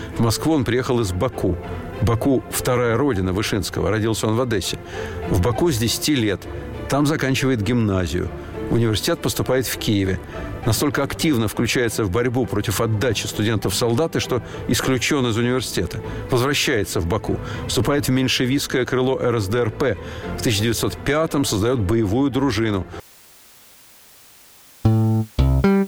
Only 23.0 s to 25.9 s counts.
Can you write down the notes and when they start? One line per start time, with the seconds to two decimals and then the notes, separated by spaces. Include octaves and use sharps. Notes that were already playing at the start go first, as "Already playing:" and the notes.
24.85 A2
25.39 C2
25.64 G3